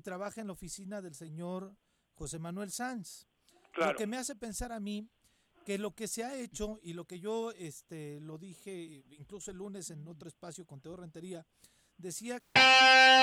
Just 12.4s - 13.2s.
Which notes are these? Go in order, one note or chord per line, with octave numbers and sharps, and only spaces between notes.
C4